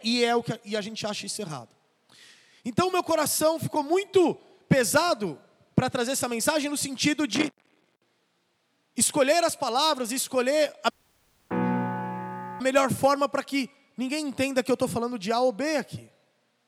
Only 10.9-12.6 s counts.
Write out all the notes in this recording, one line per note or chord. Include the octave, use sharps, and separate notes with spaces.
B2 F#3 B3 E4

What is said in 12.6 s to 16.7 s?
melhor forma para que ninguém entenda que eu estou falando de A ou B aqui.